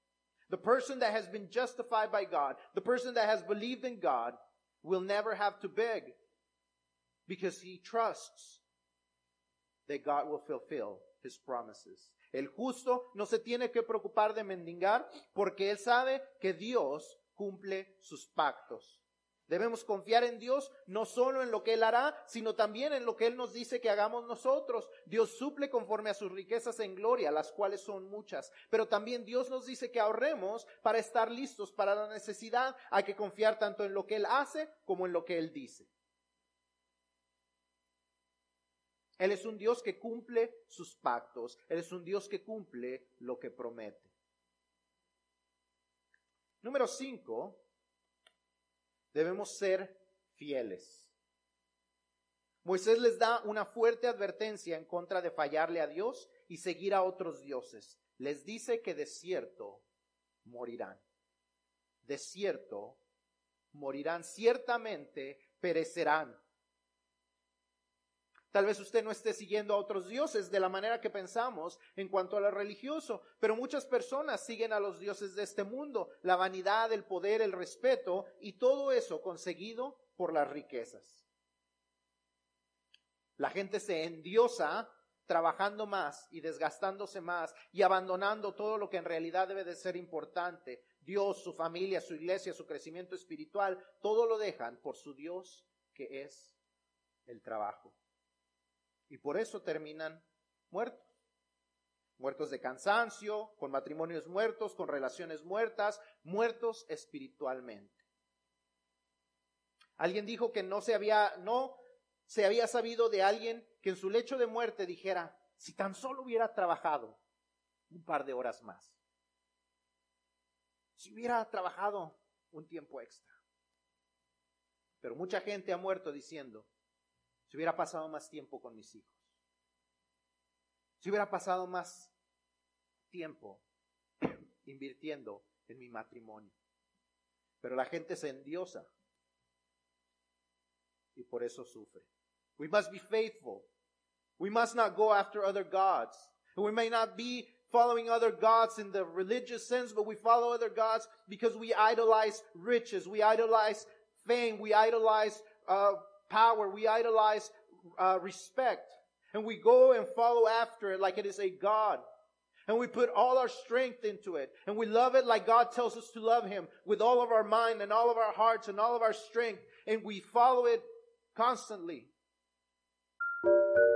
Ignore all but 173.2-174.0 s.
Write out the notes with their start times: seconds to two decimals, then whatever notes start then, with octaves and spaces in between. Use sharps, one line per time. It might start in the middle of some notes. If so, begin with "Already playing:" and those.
Already playing: F6
173.44 F4 G#4 D5
173.75 F#4 A#4 D5 F#6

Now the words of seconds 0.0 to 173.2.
The person that has been justified by God, the person that has believed in God, will never have to beg because he trusts that God will fulfill his promises. El justo no se tiene que preocupar de mendigar porque él sabe que Dios cumple sus pactos. Debemos confiar en Dios no solo en lo que Él hará, sino también en lo que Él nos dice que hagamos nosotros. Dios suple conforme a sus riquezas en gloria, las cuales son muchas. Pero también Dios nos dice que ahorremos para estar listos para la necesidad. Hay que confiar tanto en lo que Él hace como en lo que Él dice. Él es un Dios que cumple sus pactos. Él es un Dios que cumple lo que promete. Número cinco, debemos ser fieles. Moisés les da una fuerte advertencia en contra de fallarle a Dios y seguir a otros dioses. Les dice que de cierto morirán. De cierto morirán. Ciertamente perecerán. Tal vez usted no esté siguiendo a otros dioses de la manera que pensamos en cuanto a lo religioso, pero muchas personas siguen a los dioses de este mundo, la vanidad, el poder, el respeto y todo eso conseguido por las riquezas. La gente se endiosa trabajando más y desgastándose más y abandonando todo lo que en realidad debe de ser importante. Dios, su familia, su iglesia, su crecimiento espiritual, todo lo dejan por su Dios que es el trabajo. Y por eso terminan muertos. Muertos de cansancio, con matrimonios muertos, con relaciones muertas, muertos espiritualmente. Alguien dijo que no se había, no se había sabido de alguien que en su lecho de muerte dijera, si tan solo hubiera trabajado un par de horas más. Si hubiera trabajado un tiempo extra. Pero mucha gente ha muerto diciendo, si hubiera pasado más tiempo con mis hijos. Si hubiera pasado más tiempo invirtiendo en mi matrimonio. Pero la gente se endiosa y por eso sufre. We must be faithful. We must not go after other gods. We may not be following other gods in the religious sense, but we follow other gods because we idolize riches, we idolize fame, we idolize uh, power, we idolize uh, respect, and we go and follow after it like it is a God. And we put all our strength into it. And we love it like God tells us to love Him with all of our mind and all of our hearts and all of our strength. And we follow it constantly.